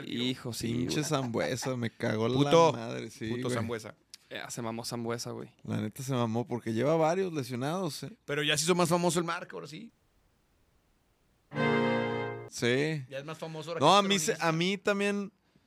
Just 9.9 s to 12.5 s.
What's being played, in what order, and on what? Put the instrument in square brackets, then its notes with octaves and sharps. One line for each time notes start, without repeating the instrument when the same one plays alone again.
[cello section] A#2 D3 A#3 G#4 C5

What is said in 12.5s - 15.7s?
Sí. Ya es más famoso ahora No, que a mí, se- a mí también.